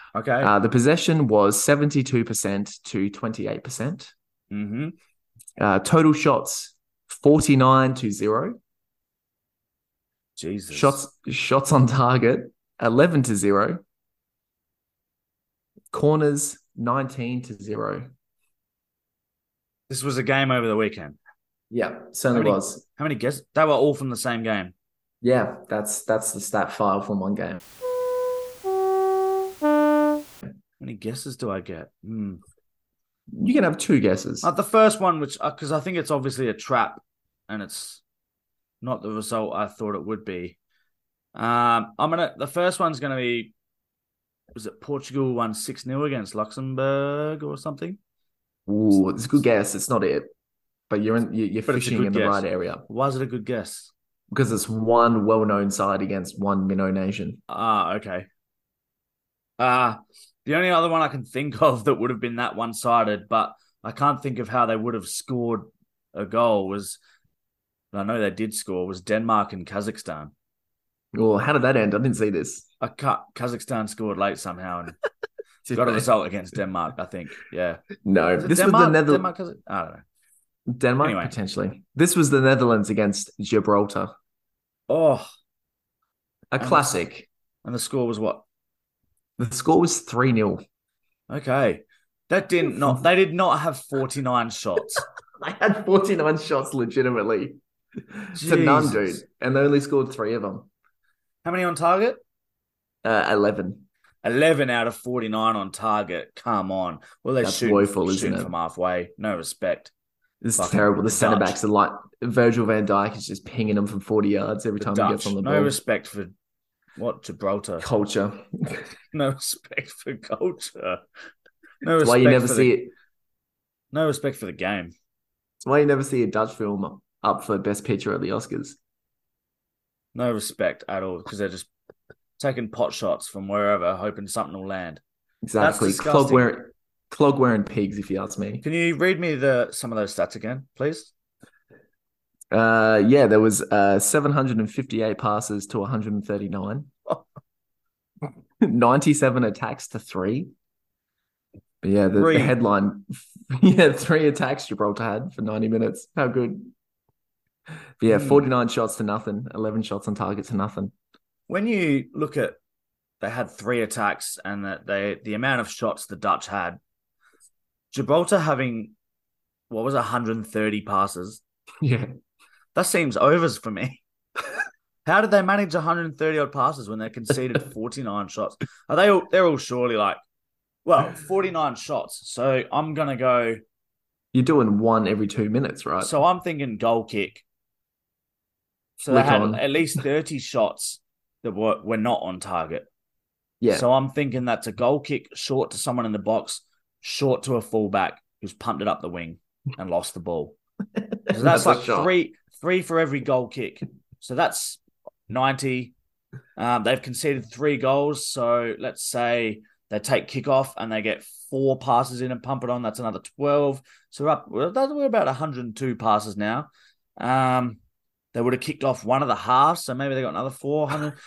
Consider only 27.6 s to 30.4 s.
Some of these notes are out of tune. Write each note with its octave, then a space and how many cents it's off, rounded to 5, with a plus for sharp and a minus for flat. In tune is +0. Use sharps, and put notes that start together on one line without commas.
B4 +25
G4 -45
D4 +25